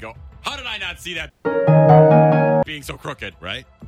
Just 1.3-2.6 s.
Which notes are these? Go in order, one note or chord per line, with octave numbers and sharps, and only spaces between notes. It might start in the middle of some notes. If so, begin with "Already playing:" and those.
C#4 A#4
D#3 G#5
D#3 F#5
A#3 G#5
C#4 G#5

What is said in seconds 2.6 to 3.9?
being so crooked? Right.